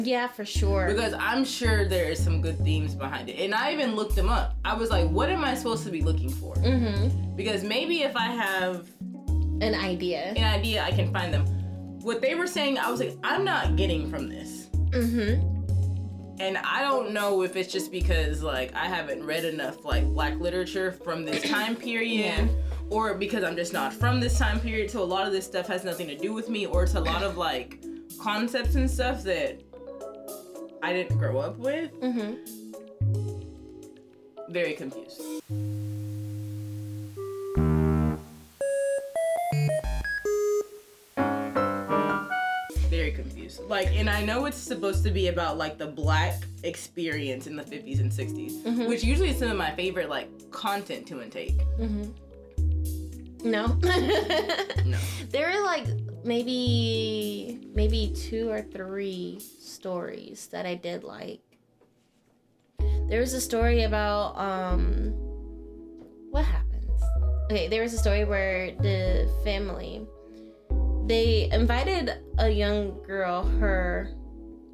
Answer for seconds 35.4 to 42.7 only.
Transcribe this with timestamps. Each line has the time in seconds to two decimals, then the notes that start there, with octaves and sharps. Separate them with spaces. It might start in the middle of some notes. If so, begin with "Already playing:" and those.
35.49 G#2
37.17 G4
37.57 D#2
38.61 C#5
39.16 E5
39.37 F5
39.52 D3
39.69 D#5
39.84 G#1
40.04 G#6
40.25 G#4
41.17 G#2 C#4
41.55 G2 C5 E6
41.89 D#3 G3 G#3 D4
42.09 F6
42.31 F#5